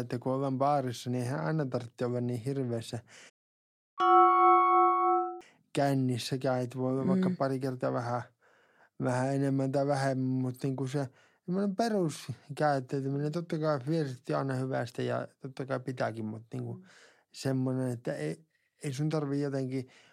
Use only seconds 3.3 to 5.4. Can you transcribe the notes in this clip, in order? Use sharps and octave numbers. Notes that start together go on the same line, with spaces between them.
F4 F#5 C#6 E6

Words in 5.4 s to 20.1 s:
kännissäkään, että voi olla mm. vaikka pari kertaa vähän, vähän enemmän tai vähemmän, mutta niin kuin se semmoinen peruskäyttäytyminen, totta kai viesti aina hyvästä ja totta kai pitääkin, mutta niin kuin semmoinen, että ei, ei sun tarvitse jotenkin